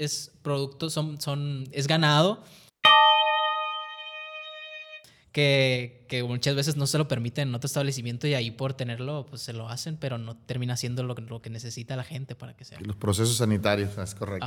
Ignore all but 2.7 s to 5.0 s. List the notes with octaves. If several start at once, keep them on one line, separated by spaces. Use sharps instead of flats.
D#5 A5 D6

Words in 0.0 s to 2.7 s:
es producto, son, son, es ganado